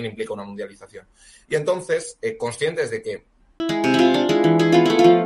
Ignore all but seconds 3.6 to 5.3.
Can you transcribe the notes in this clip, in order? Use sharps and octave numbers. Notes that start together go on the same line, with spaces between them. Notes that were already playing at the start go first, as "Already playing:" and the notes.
Already playing: E4
G#3 G#4
C3
C3 E4 F4
D4
G#3 E4
E3
E4 G#4
B3 F4
A3 E4
F4
F3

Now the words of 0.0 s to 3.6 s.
implica una mundialización. Y entonces, eh, conscientes de que